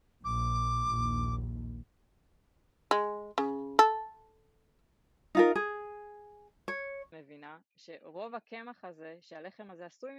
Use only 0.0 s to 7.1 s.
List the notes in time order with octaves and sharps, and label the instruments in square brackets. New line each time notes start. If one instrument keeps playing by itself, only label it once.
[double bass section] A#1 [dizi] D6
[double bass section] A#1 D#2
[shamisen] G#3
C#3
A4
[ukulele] D#4 F4 A#4
G#4
C#5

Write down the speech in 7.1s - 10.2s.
מבינה? שרוב הקמח הזה, שהלחם הזה עשוי